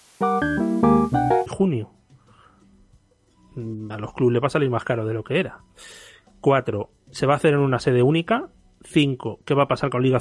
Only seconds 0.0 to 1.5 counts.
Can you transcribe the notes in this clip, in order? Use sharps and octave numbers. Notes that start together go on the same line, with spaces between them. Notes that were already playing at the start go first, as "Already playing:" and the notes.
G3 A#4 F#5 D6
D#2 D4 G6 G#6
G3 A#3 E4
D#2 G#3 A#3 G4 G#5 D6
C2 B2 D4 F#5 G5
F#4 A#4 F5 F#5 G#5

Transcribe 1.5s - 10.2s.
junio? Mm, a los clubes le va a salir más caro de lo que era. 4. Se va a hacer en una sede única. 5. ¿Qué va a pasar con Liga